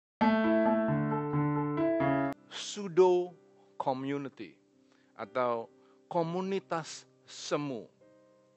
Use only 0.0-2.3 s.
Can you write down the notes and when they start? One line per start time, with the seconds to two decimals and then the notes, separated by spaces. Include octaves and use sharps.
0.21 A3
0.44 E4
0.66 A3
0.88 D3
1.11 A4
1.33 D3
1.56 A4
1.77 E4
2.00 C#3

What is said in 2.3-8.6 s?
pseudo community atau komunitas semu.